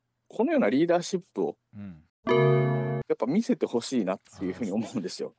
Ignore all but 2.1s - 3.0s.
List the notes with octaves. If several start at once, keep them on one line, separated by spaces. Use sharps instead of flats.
C#3 A3 B3 F#4 A#4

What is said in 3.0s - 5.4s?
やっぱ見せてほしいなっていうふうに思うんですよ。